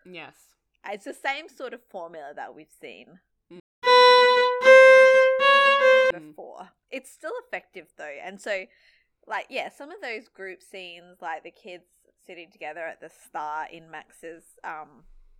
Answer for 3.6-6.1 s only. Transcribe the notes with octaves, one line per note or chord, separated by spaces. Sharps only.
B4
C5
C#5
C5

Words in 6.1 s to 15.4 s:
before. It's still effective though. And so like yeah, some of those group scenes like the kids sitting together at the star in Max's um